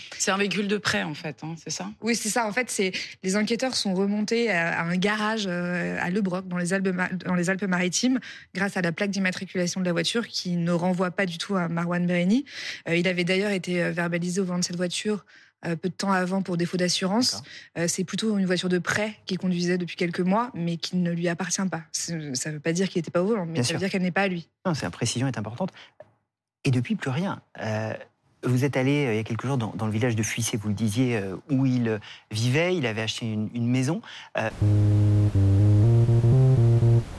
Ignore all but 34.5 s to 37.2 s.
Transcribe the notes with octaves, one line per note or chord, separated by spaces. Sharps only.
G#2
G2
G#2
A#2
A#2
A#2
C3
A#2
A#2